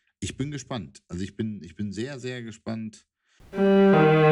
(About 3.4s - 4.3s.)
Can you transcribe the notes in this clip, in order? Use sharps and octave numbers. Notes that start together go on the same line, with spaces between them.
G3
D#3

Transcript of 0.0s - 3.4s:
ich bin gespannt. Also ich bin, ich bin sehr, sehr gespannt,